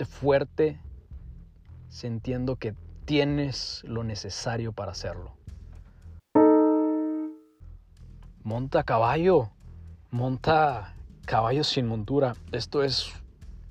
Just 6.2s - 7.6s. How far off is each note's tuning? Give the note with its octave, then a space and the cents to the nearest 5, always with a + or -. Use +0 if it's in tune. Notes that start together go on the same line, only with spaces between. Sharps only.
D#4 +0 A4 +0